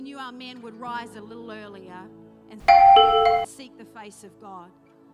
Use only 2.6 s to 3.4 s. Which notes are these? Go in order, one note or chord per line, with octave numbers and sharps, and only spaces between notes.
F5 G5
A4
F5